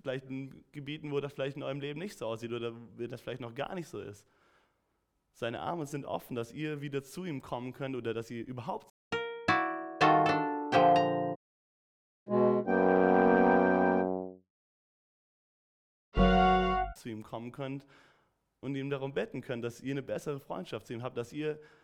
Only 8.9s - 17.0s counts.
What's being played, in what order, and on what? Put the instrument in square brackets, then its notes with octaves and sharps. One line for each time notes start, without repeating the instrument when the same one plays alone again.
[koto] A#4
E4 F#4 D5
D#3 G3 F4 F#4 A4
D4 A4
A#2 D3 F3 G4 G5
A#5
[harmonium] B2 G#3
[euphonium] F#2 [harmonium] A#3 B3 G5
[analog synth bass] G1 [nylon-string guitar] F#3 A#4 B4 [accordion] F#4 [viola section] F5 F#5